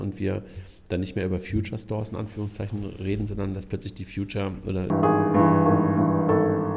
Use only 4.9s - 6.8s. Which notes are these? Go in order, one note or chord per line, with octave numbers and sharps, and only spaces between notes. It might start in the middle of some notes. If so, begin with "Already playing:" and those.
Already playing: G#1 G2 E3 G4
G#1 G#4
G2 E3
G#1
G2 E3
G#1 A4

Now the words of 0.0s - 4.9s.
und wir dann nicht mehr über Future Stores in Anführungszeichen reden, sondern dass plötzlich die Future oder